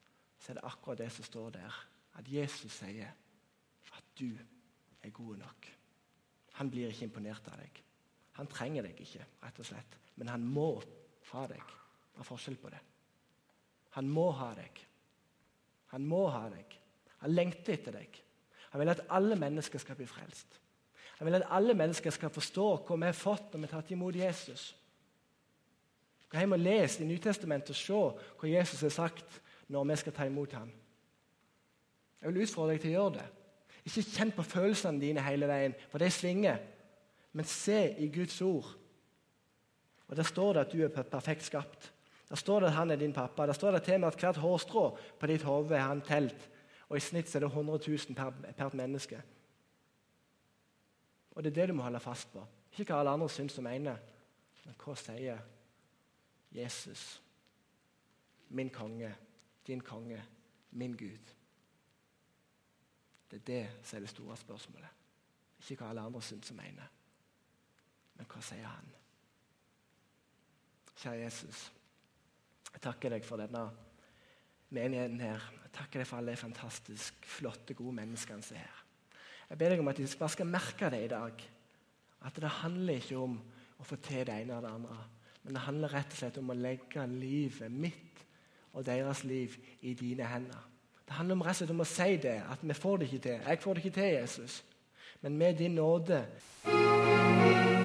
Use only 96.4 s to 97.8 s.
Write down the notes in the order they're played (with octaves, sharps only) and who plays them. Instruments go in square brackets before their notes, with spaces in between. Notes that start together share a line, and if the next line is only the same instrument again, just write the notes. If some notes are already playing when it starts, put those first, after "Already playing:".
[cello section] A#2 F#3 F4 G#4
F4 G#4
F#4 A#4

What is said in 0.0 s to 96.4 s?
så er det akkurat det som står der. At Jesus sier at du er god nok. Han blir ikke imponert av deg. Han trenger deg ikke, rett og slett. Men han må ha deg. Det er forskjell på det. Han må ha deg. Han må ha deg. Han lengter etter deg. Han vil at alle mennesker skal bli frelst. Han vil at alle mennesker skal forstå hva vi har fått når vi har tatt imot Jesus. Gå hjem og Les i Nytestamentet og se hva Jesus har sagt når vi skal ta imot ham. Jeg vil utfordre deg til å gjøre det. Ikke kjenn på følelsene dine hele veien, for det svinger. Men se i Guds ord. Og Der står det at du er perfekt skapt. Der står det at han er din pappa. Der står det til med at hvert hårstrå på ditt hode er han telt. Og i snitt er det 100 000 per, per menneske. Og det er det du må holde fast på. Ikke hva alle andre syns og mener, men hva sier Jesus? Min konge, din konge, min Gud. Det er det som er det store spørsmålet. Ikke hva alle andre syns og mener, men hva sier han? Kjære Jesus, jeg takker deg for denne menigheten her. Jeg takker deg for alle de fantastisk flotte, gode menneskene som er her. Jeg ber deg om at de bare skal merke det i dag. At det handler ikke om å få til det ene eller det andre. Men det handler rett og slett om å legge livet mitt og deres liv i dine hender. Det handler om rett og slett om å si det, at vi får det ikke til. Jeg får det ikke til, Jesus. Men med din nåde